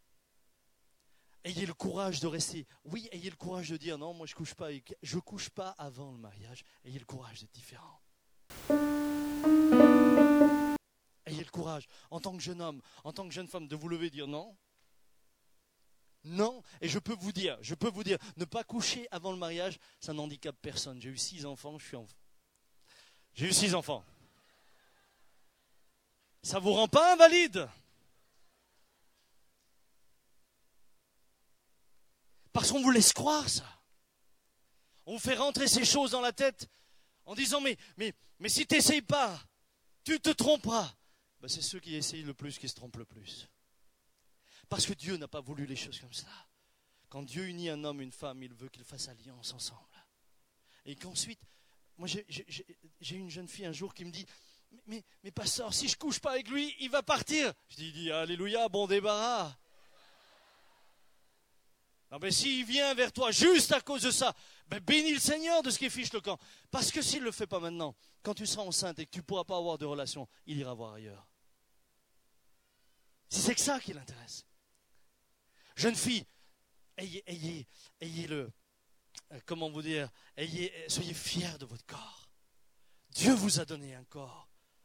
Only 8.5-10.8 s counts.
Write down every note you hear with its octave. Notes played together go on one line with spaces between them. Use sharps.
D4
D#4
B3
D4
D4
D4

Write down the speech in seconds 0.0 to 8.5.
Ayez le courage de rester. Oui, ayez le courage de dire non, moi je couche pas. Je couche pas avant le mariage. Ayez le courage d'être différent.